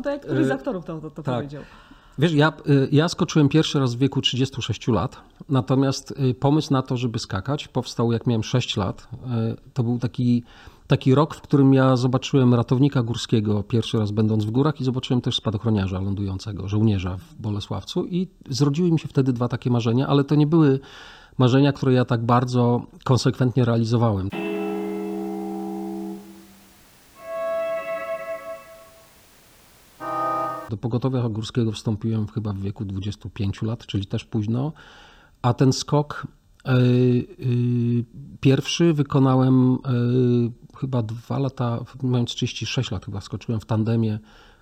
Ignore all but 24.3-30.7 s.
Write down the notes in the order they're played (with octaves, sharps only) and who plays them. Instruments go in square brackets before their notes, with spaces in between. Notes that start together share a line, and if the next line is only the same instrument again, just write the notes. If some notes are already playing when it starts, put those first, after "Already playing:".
[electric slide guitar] G3 E4 G#4
[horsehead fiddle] C#5 E5
[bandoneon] C3 E3 C4 D#4